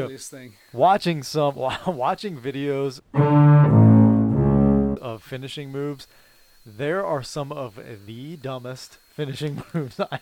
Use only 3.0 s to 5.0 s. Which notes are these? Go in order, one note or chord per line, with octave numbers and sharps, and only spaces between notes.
D3
A1
C#2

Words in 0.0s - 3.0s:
silliest thing. watching some watching videos